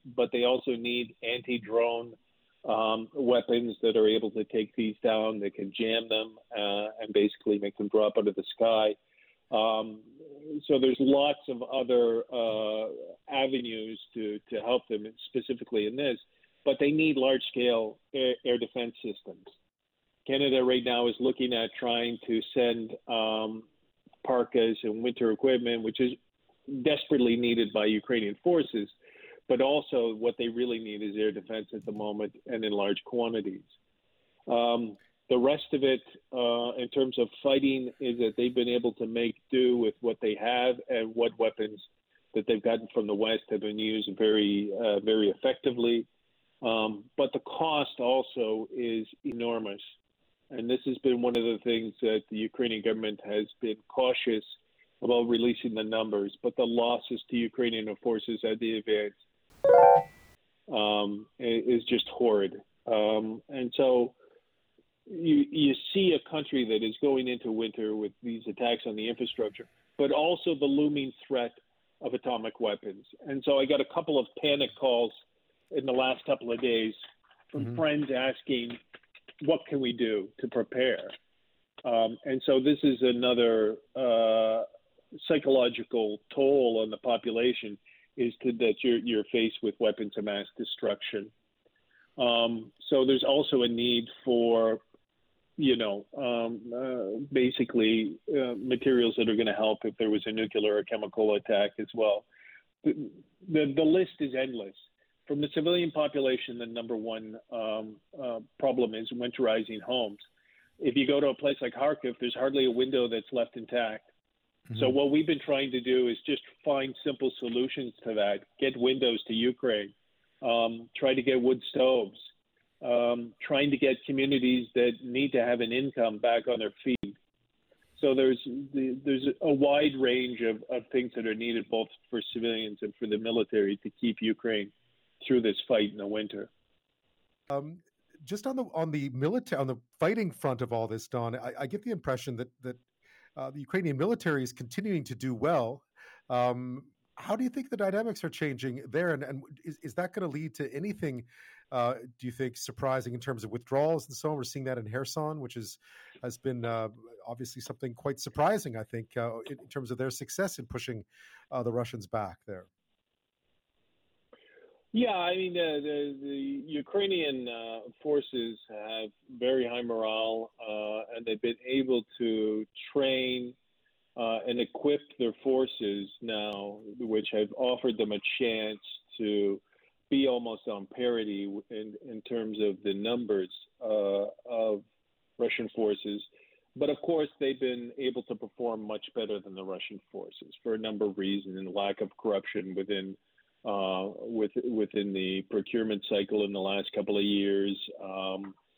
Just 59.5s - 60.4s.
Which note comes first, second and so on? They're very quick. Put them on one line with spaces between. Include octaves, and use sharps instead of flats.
C#5 B4 F5 A5 G5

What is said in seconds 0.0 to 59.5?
but they also need anti drone um, weapons that are able to take these down, that can jam them uh, and basically make them drop out of the sky. Um, so there's lots of other uh, avenues to, to help them specifically in this, but they need large scale air, air, defense systems. Canada right now is looking at trying to send um, parkas and winter equipment, which is desperately needed by Ukrainian forces, but also what they really need is air defense at the moment and in large quantities. Um, the rest of it, uh, in terms of fighting, is that they've been able to make do with what they have and what weapons that they've gotten from the West have been used very, uh, very effectively. Um, but the cost also is enormous. And this has been one of the things that the Ukrainian government has been cautious about releasing the numbers. But the losses to Ukrainian forces at the advance